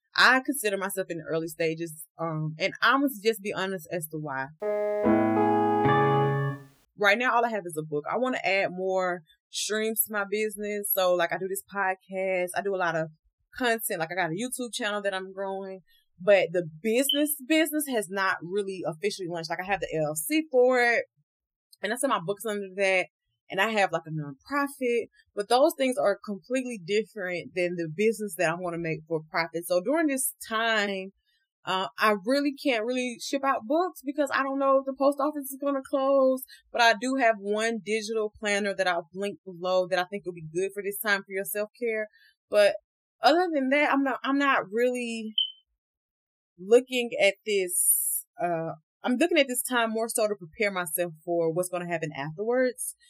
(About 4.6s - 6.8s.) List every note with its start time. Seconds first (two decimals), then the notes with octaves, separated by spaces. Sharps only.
4.62 G#3
5.03 A2 B3
5.37 G#4
5.85 C#3 D5